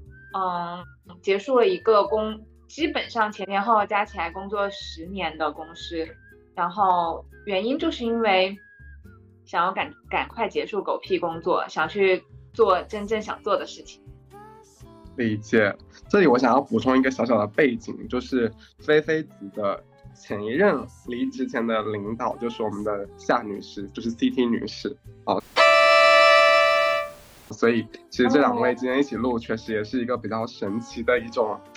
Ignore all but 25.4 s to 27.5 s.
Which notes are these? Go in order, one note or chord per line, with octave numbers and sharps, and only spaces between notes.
D5 E5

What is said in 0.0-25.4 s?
嗯，结束了一个工，基本上前前后后加起来工作十年的公司，然后原因就是因为想要赶赶快结束狗屁工作，想去。做真正想做的事情，理解。这里我想要补充一个小小的背景，就是菲菲子的 前一任离职前的领导就是我们的夏女士，就是 CT 女士哦。